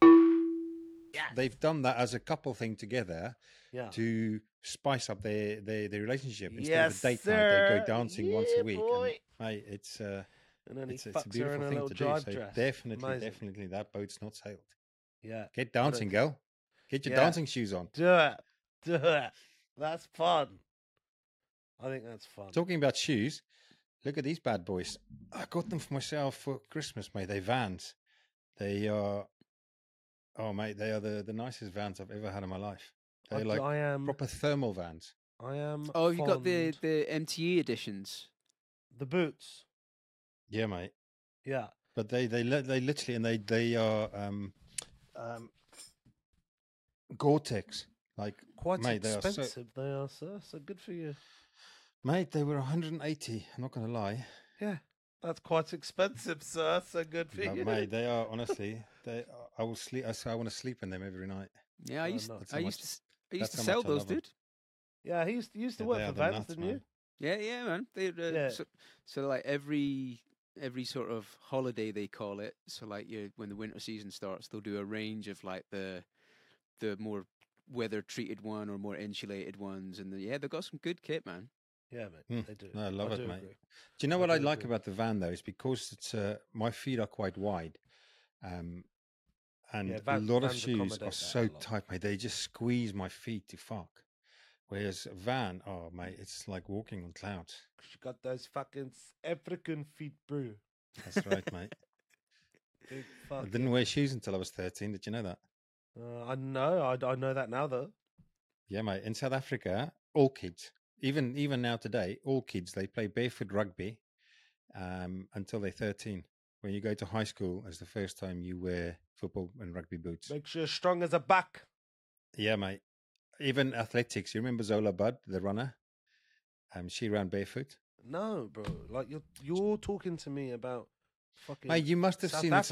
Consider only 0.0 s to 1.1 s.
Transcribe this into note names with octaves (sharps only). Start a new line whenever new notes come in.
E4